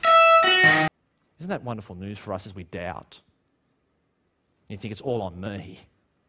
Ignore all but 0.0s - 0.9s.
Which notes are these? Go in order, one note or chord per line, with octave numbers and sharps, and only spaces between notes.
E5
F#4
D#3